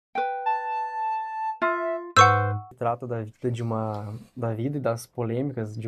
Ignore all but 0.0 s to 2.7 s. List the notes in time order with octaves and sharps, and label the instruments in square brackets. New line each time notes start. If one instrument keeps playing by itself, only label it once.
[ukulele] B4 G5
[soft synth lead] A5
[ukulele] F4 [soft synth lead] E5
[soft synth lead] G#2 [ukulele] B4 C5 [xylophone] F#5 C#6 E6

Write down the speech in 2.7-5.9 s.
trata da vida de uma, da vida e das polêmicas de